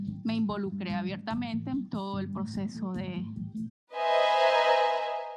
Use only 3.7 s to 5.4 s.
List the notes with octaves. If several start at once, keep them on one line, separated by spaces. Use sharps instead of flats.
B4 C5 D#5 E5 G#5 A#5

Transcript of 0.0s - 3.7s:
me involucré abiertamente en todo el proceso de,